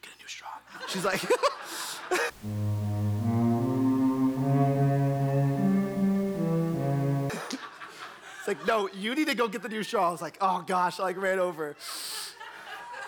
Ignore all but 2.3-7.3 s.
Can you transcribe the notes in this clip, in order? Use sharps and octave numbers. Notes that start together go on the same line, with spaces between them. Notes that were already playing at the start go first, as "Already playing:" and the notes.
G#2
G#2
A#2
C3
C#3
C#3
C#3
G3
G3
E3
C#3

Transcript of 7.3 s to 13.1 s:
it's like, no, you need to go get the new straw. I was like, oh gosh, I like ran over.